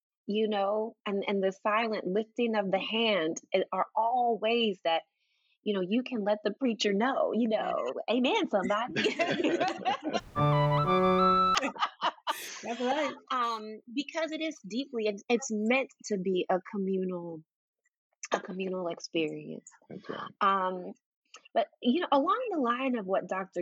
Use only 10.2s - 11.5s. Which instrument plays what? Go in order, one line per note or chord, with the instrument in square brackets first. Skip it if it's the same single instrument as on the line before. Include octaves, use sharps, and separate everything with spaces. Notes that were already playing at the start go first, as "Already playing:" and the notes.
[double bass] D3 [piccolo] D6
[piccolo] B5
B5
E6
[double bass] F#3 [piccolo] D6
[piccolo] D6
E6